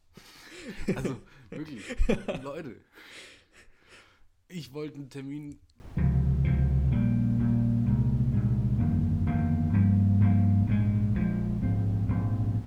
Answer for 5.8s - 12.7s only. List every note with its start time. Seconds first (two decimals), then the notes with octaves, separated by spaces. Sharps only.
5.97 C#2 C3 F3
6.45 C#2 C3 F3
6.91 A#1 A#2 G3
7.38 A#1 A#2 G3
7.86 C2 A#2 G#3
8.32 C2 A#2 G#3
8.79 G1 F2 D#3 A#3
9.26 G1 F2 D#3 A#3
9.73 G2 F3 A#3
10.20 G2 F3 A#3
10.67 A#1 G#2 F3 G#3
11.14 A#1 G#2 F3 G#3
11.61 A#1 G#2 F3 C4
12.08 A#1 G#2 F3 C4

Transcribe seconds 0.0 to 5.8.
also, wirklich, Leute. Ich wollte einen Termin